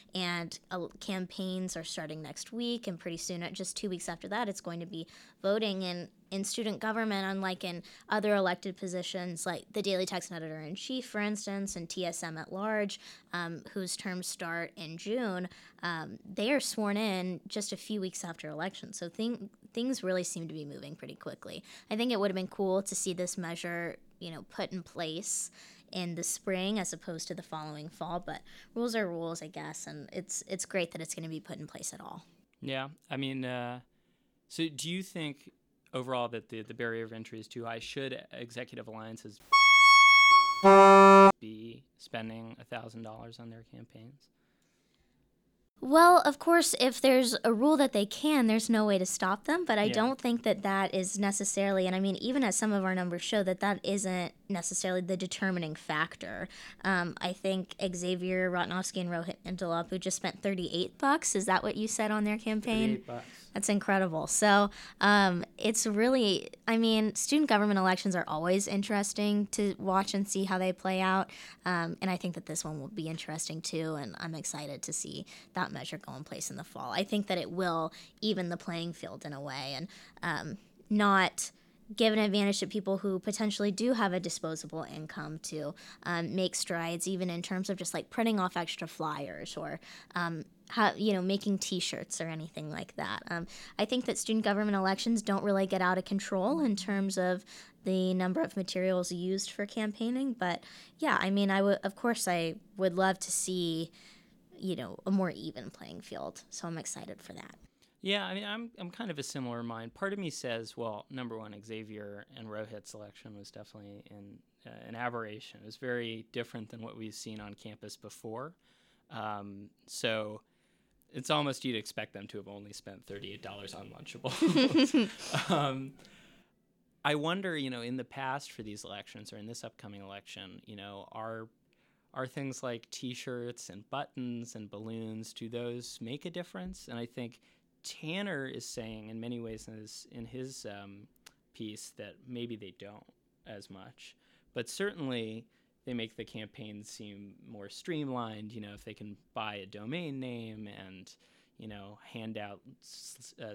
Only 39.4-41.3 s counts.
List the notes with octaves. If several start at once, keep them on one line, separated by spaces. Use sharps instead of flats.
C#6
G3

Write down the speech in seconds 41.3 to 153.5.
be spending thousand dollars on their campaigns? Well, of course, if there's a rule that they can, there's no way to stop them. But I yeah. don't think that that is necessarily, and I mean, even as some of our numbers show, that that isn't necessarily the determining factor. Um, I think Xavier Rotnofsky and Rohit Mandalapu just spent 38 bucks. Is that what you said on their campaign? 38 bucks. That's incredible. So um, it's really, I mean, student government elections are always interesting to watch and see how they play out. Um, and I think that this one will be interesting too. And I'm excited to see that measure go in place in the fall. I think that it will even the playing field in a way and um, not give an advantage to people who potentially do have a disposable income to um, make strides, even in terms of just like printing off extra flyers or um, how, you know, making T-shirts or anything like that. Um, I think that student government elections don't really get out of control in terms of the number of materials used for campaigning. But yeah, I mean, I would, of course, I would love to see, you know, a more even playing field. So I'm excited for that. Yeah, I mean, I'm I'm kind of a similar mind. Part of me says, well, number one, Xavier and Rohit's selection was definitely an uh, an aberration. It was very different than what we've seen on campus before. Um, so it's almost you'd expect them to have only spent thirty eight dollars on Lunchable. um, I wonder, you know, in the past for these elections or in this upcoming election, you know, are are things like T-shirts and buttons and balloons. Do those make a difference? And I think Tanner is saying in many ways in his in his um, piece that maybe they don't as much, but certainly they make the campaign seem more streamlined. You know, if they can buy a domain name and you know hand out uh,